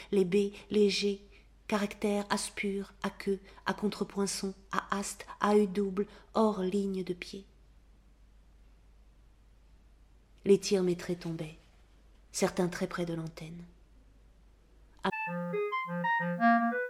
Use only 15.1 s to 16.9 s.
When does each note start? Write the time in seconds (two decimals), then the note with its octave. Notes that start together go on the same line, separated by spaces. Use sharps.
15.12 A5
15.27 F3
15.53 G#4
15.72 C6
15.87 F3
16.04 A#5
16.20 F3
16.39 A#3
16.59 A#3
16.71 B4